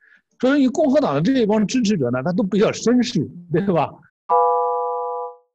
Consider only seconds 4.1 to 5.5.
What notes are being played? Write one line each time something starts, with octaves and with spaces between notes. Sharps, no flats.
B4 F5 G#5 B5 D6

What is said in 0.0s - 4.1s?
所以，你共和党的这一帮支持者呢，他都比较绅士，对吧？